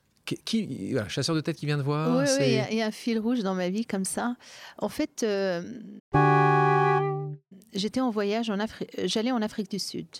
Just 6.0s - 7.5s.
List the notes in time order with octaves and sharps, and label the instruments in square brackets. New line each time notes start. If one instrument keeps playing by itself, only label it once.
[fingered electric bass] D3 [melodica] F#4 G#5 [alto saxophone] G4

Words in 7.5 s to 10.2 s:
j'étais en voyage en Afrique. J'allais en Afrique du Sud.